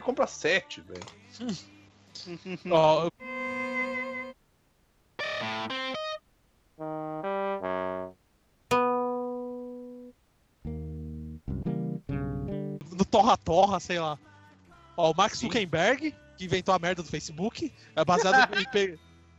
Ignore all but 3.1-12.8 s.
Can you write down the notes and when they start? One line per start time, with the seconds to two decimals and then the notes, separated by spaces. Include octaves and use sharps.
3.23 B3 C5
5.20 D5 D#5
5.41 A2
5.70 C4
5.95 D#5
6.79 D#3
7.23 G3
7.61 F#2
8.71 B3
10.65 D#2 A#3
11.48 C2 F#2
11.65 C#3 E3 G3 A#3
12.09 B1 G2 C#3
12.48 D3 G3